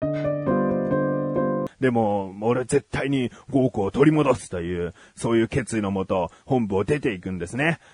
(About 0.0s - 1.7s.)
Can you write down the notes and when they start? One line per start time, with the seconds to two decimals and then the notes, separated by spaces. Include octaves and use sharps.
0.02 D3 D#5
0.24 D5
0.46 G3 B3 F4 C5
0.69 C5
0.90 D3 C5
1.35 G3 B3 F4 C5